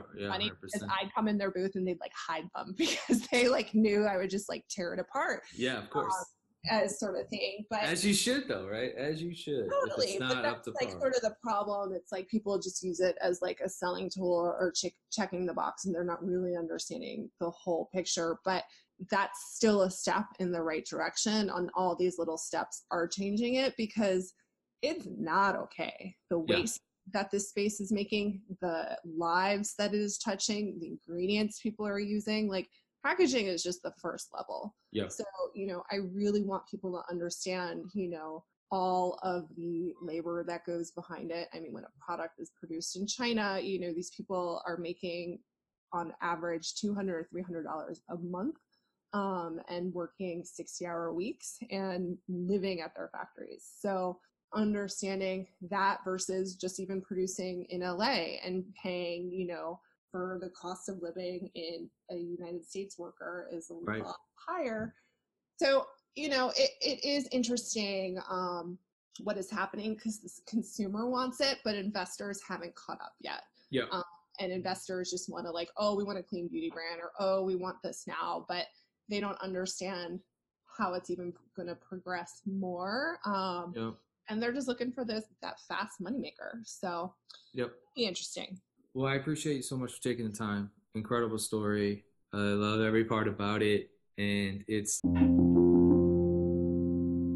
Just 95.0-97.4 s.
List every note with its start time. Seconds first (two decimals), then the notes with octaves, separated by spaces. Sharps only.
95.04 F2
95.21 C4
95.38 F3
95.55 F4
95.73 F2
95.90 C4